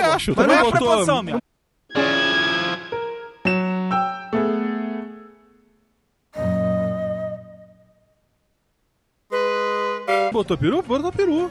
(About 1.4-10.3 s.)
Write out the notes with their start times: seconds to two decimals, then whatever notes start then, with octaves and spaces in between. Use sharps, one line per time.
1.96 F3 C#4 E4 G#4 D5 G#6
2.92 A#4
3.45 F#3 E7
3.91 G5 E6
4.33 A3 B3 G#4
6.35 F#2 A#2 D#5
9.32 G#3 B4
10.08 G3 F5